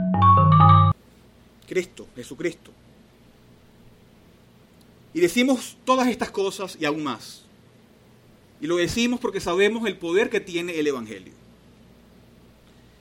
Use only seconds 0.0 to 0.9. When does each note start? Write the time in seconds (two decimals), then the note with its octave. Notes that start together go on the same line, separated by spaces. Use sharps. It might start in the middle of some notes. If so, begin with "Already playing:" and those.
Already playing: F#3
0.14 G2
0.22 C#6
0.37 D#3
0.52 D6
0.60 G2 D#6
0.69 D6